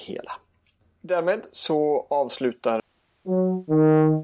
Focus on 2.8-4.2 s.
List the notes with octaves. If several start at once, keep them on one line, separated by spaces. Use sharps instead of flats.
F#3
D#3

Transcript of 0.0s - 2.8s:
hela. Därmed så avslutar